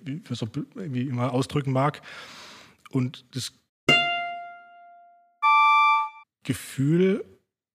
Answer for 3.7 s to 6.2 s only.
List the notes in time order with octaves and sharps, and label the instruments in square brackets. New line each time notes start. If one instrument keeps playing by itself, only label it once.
[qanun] F5
[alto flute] A5 [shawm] D6